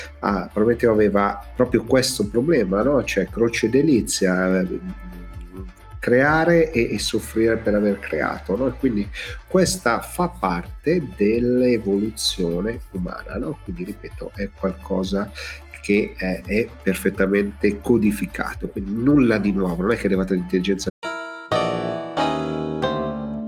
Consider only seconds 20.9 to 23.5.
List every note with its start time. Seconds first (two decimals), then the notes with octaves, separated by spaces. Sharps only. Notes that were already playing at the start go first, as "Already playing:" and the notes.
21.03 E4 A#4
21.52 A#1 E3 F#4 A4 D5 D#5
22.17 D#2 D#3 C#4 E4 G#4 B4 D#5
22.82 D2 G4 C5